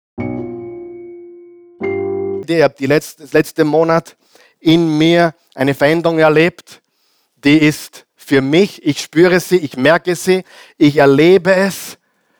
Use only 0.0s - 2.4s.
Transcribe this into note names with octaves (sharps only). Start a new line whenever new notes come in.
B1 C#7
F4
G2 G3 F4 C7